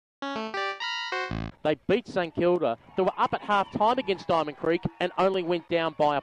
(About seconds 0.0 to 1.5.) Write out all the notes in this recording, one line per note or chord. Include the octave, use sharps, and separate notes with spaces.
C#4
A3
G4 D5
A#5 B5 F6
F#4 C5
A1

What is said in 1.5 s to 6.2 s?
They beat St Kilda. They were up at half time against Diamond Creek and only went down by a